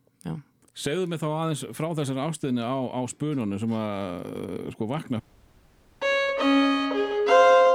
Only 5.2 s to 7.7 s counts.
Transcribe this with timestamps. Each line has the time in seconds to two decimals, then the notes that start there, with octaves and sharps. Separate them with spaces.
6.01 C#5
6.38 C#4 D#5
6.93 G#4
7.27 C5 F5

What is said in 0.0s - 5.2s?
Já. Segðu mig þá aðeins frá þessari ástöðinu á, á spununum sem að uh, sko vakna